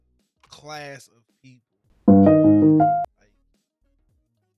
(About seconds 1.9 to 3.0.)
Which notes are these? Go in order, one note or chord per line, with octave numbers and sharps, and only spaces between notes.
G2
D#3 D#5
G#2
D#3
F5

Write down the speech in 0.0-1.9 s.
class of people.